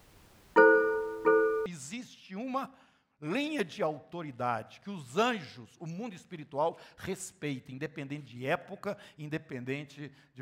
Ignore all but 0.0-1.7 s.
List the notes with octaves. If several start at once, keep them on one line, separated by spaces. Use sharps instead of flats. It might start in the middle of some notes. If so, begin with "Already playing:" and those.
E4 A4 C5
E4 A4 C5